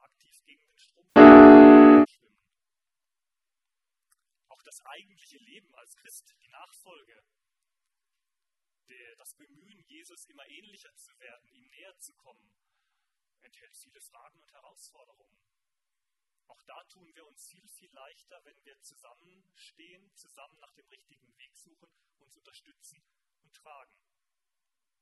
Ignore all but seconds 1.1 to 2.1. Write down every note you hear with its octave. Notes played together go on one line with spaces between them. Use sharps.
A#3 D4 F#4 G#4 E5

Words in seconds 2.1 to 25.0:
schwimmen. Auch das eigentliche Leben als Christ, die Nachfolge, der, das Bemühen, Jesus immer ähnlicher zu werden, ihm näher zu kommen, enthält viele Fragen und Herausforderungen. Auch da tun wir uns viel, viel leichter, wenn wir zusammenstehen, zusammen nach dem richtigen Weg suchen, uns unterstützen und tragen.